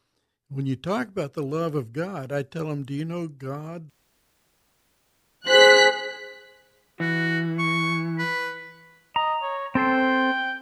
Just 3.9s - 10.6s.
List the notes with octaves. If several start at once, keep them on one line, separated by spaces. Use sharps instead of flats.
G#4 C5 F#6 B6
E3 F#4
C#6
B4
D#5 A#5
C#5
C4 A4 C5 G5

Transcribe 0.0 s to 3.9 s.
When you talk about the love of God, I tell them, do you know God